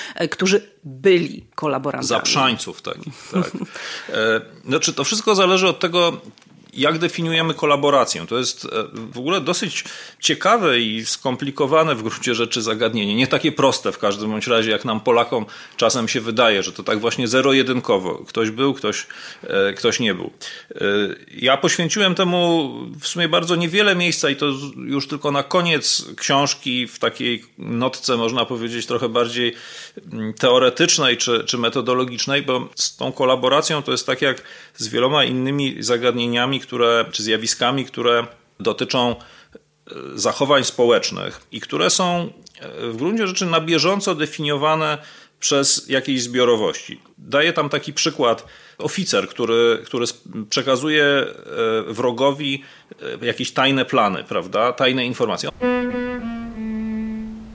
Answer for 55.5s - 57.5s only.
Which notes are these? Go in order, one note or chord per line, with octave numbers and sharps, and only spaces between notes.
B3
B3
A#3
A3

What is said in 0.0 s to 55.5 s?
e, którzy byli kolaborantami. Zaprzańców takich, tak. E, znaczy, to wszystko zależy od tego, jak definiujemy kolaborację? To jest e, w ogóle dosyć ciekawe i skomplikowane w gruncie rzeczy zagadnienie. Nie takie proste w każdym bądź razie, jak nam Polakom czasem się wydaje, że to tak właśnie zero-jedynkowo. Ktoś był, ktoś, e, ktoś nie był. E, ja poświęciłem temu w sumie bardzo niewiele miejsca i to już tylko na koniec książki w takiej notce, można powiedzieć, trochę bardziej mm, teoretycznej czy, czy metodologicznej, bo z tą kolaboracją to jest tak jak z wieloma innymi zagadnieniami, które, czy zjawiskami, które dotyczą e, zachowań społecznych i które są e, w gruncie rzeczy na bieżąco definiowane przez jakieś zbiorowości. Daję tam taki przykład. Oficer, który, który przekazuje e, wrogowi jakieś tajne plany, prawda, tajne informacje.